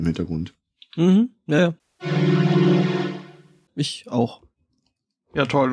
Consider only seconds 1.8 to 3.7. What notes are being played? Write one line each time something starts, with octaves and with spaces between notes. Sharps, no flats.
D3 E3 F#3 F4 F#4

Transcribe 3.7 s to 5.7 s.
ich auch. Ja, toll.